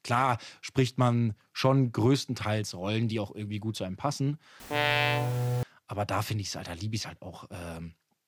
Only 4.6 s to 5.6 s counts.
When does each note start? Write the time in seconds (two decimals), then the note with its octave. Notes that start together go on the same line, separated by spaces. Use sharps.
4.71 B2 D3